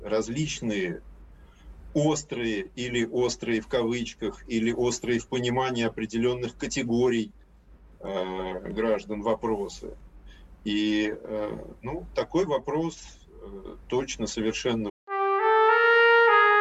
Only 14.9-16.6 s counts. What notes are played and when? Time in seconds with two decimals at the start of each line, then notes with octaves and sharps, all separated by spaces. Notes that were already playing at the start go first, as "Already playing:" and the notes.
15.10 G4
15.40 A4
15.69 A#4
16.28 G#4